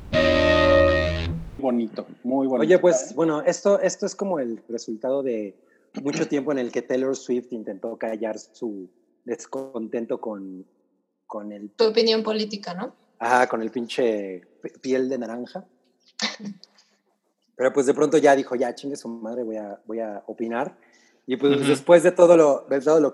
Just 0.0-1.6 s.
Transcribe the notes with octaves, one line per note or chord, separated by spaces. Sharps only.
E2 D4 F4 C#5 D#5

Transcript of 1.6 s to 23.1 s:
bonito. Muy bonito. Oye, pues bueno, esto, esto es como el resultado de mucho tiempo en el que Taylor Swift intentó callar su descontento con, con el Tu opinión política, ¿no? Ajá, con el pinche piel de naranja. Pero pues de pronto ya dijo, ya chingue su madre, voy a, voy a opinar. Y pues después de todo, lo, de todo lo